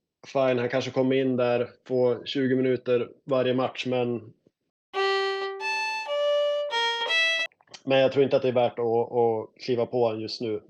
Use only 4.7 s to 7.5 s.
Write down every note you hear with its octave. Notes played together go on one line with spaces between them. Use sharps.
G4
A5
D5
A#4
E5